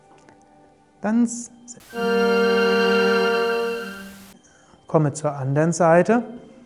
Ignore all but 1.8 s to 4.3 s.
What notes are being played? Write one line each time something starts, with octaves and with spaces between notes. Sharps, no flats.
G3 A#3 F6 G6